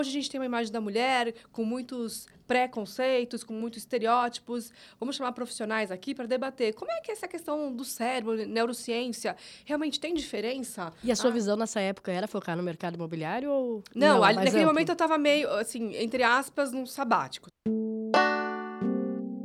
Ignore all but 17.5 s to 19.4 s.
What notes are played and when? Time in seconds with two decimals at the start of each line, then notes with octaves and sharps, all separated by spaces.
17.66 A3
18.14 D4 F#4
18.81 G3 A#3 C4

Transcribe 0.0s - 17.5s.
hoje a gente tem uma imagem da mulher com muitos preconceitos, com muitos estereótipos. Vamos chamar profissionais aqui para debater como é que essa questão do cérebro, neurociência, realmente tem diferença? E a sua ah. visão nessa época era focar no mercado imobiliário ou Não, não ali, naquele amplo? momento eu estava meio, assim, entre aspas, num sabático,